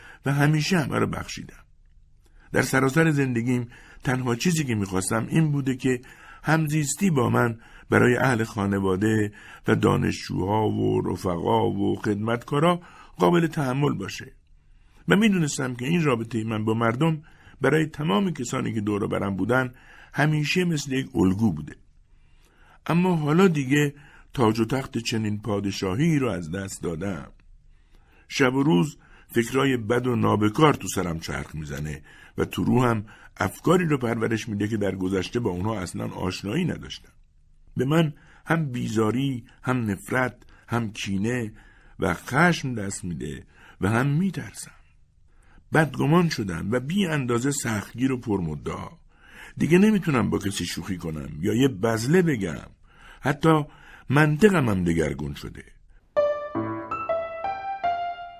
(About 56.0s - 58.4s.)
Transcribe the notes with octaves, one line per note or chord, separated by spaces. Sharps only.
D5
A2
E6
E5
G5
F5